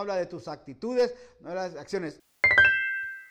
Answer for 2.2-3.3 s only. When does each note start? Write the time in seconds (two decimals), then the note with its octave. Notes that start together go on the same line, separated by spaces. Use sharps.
2.44 C7
2.51 B6
2.58 G6
2.65 E7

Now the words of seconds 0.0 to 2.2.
habla de tus actitudes, no habla de acciones,